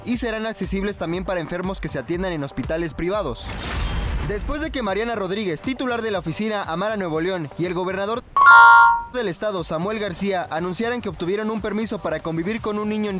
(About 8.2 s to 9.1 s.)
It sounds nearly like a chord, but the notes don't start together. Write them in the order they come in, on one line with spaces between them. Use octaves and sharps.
C#6 C6 F6 A#5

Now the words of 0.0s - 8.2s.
y serán accesibles también para enfermos que se atiendan en hospitales privados. Después de que Mariana Rodríguez, titular de la oficina Amara Nuevo León, y el gobernador